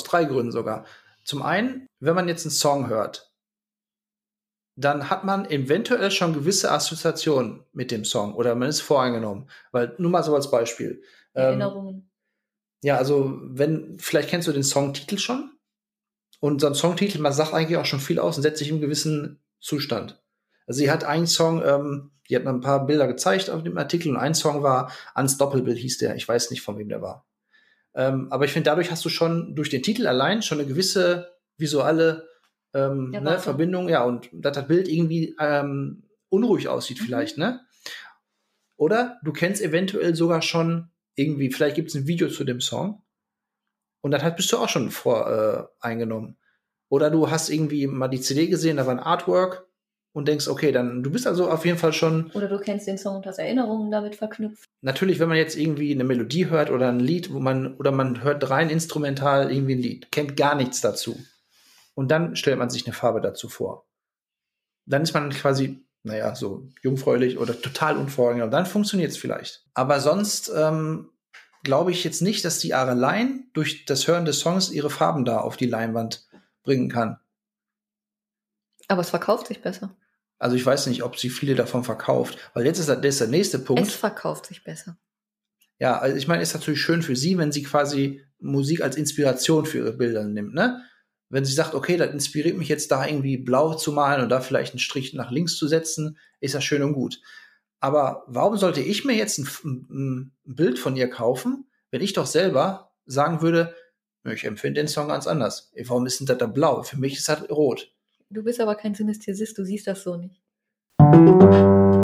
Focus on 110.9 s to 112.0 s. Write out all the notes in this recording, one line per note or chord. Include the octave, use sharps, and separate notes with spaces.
D3
E3
F#3
G2 G3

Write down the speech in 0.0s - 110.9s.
drei Gründen sogar. Zum einen, wenn man jetzt einen Song hört, dann hat man eventuell schon gewisse Assoziationen mit dem Song oder man ist voreingenommen. Weil, nur mal so als Beispiel. Ähm, Erinnerungen. ja, also wenn, vielleicht kennst du den Songtitel schon. Und so ein Songtitel, man sagt eigentlich auch schon viel aus und setzt sich im gewissen Zustand. Also sie hat einen Song, ähm, die hat mir ein paar Bilder gezeigt auf dem Artikel und ein Song war Unstoppable hieß der. Ich weiß nicht, von wem der war. Ähm, aber ich finde, dadurch hast du schon durch den Titel allein schon eine gewisse visuelle ähm, ne. Verbindung, ja, und dass das Bild irgendwie ähm, unruhig aussieht Mhm. vielleicht, ne? Oder du kennst eventuell sogar schon irgendwie, vielleicht gibt es ein Video zu dem Song und dann halt bist du auch schon vor äh, eingenommen. Oder du hast irgendwie mal die CD gesehen, da war ein Artwork und denkst, okay, dann du bist also auf jeden Fall schon Oder du kennst den Song und hast Erinnerungen damit verknüpft. natürlich, wenn man jetzt irgendwie eine Melodie hört oder ein Lied, wo man oder man hört rein instrumental irgendwie ein Lied, kennt gar nichts dazu. Und dann stellt man sich eine Farbe dazu vor. Dann ist man quasi, naja, so jungfräulich oder total unvoreingenommen. Dann funktioniert es vielleicht. Aber sonst ähm, glaube ich jetzt nicht, dass die allein durch das Hören des Songs ihre Farben da auf die Leinwand bringen kann. Aber es verkauft sich besser. Also ich weiß nicht, ob sie viele davon verkauft. Weil jetzt ist das, das ist der nächste Punkt. Es verkauft sich besser. Ja, also ich meine, ist natürlich schön für sie, wenn sie quasi Musik als Inspiration für ihre Bilder nimmt, ne? Wenn sie sagt, okay, das inspiriert mich jetzt da irgendwie blau zu malen und da vielleicht einen Strich nach links zu setzen, ist das schön und gut. Aber warum sollte ich mir jetzt ein, ein, ein Bild von ihr kaufen, wenn ich doch selber sagen würde, ich empfinde den Song ganz anders. Warum ist denn das da blau? Für mich ist das rot. Du bist aber kein Synästhesist, du siehst das so nicht.